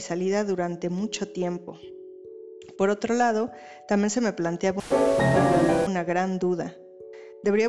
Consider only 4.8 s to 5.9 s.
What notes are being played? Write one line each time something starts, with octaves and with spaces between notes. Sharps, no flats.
B3 C#4 G4 A4 C#5 E5
F1 C#2 C3 G#5 A#6
F#2 C#4 D4 G4 F5 G#6
D#3 F3 C4 D4 E4
B4 G5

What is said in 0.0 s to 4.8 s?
salida durante mucho tiempo. Por otro lado, también se me planteaba